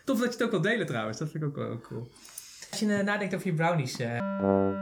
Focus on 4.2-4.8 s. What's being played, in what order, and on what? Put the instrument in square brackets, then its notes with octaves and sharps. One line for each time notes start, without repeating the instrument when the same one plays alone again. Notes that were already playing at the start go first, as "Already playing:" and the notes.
Already playing: [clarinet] G3
[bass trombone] G2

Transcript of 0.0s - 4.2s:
Tof dat je het ook wil delen trouwens. Dat vind ik ook wel cool. Als je nadenkt over je brownies.